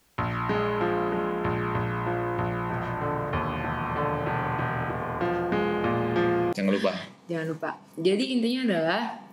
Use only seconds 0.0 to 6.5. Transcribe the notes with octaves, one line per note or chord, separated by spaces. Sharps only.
A#1
G#3
F3
G#3
A#1
A#1
F3
A#1
E1
D3
D#2
E1
D3
E1
E1
E1
F3
G#3
A#2
F3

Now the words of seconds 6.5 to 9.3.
Jangan lupa. Jangan lupa. Jadi intinya adalah